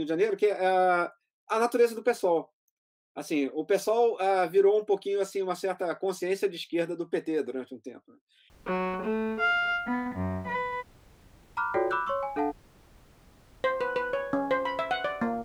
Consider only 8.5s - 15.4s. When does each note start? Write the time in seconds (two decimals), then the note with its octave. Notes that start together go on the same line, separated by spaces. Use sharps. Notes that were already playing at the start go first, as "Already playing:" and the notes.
8.66 F#3
9.01 A3
9.39 F5
9.86 B3
10.16 F#2
10.48 B4
11.57 A#5 B5 D6 F6 F#6
11.74 F4 F#4 A4 C#5 D5 G5
11.90 B5 D6 E6 F#6 G6
12.07 C#5 C6 C#6 E6
12.23 G#5
12.36 D4 A4 F5 F#5 A5
13.64 C5
13.81 B4
13.96 B4
14.13 C#5
14.33 C#4
14.51 C5
14.65 B5
14.79 E5
14.91 F#5
15.04 D5
15.21 A#3